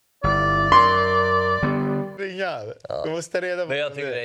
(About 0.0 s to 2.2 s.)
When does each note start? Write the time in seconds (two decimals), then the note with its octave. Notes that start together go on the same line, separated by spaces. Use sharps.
0.24 G1 E4 D5
0.72 F#2 A#4 C6
1.63 D3 G3 B3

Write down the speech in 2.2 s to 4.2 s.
ringa. Vi måste reda på Men jag tycker det det är.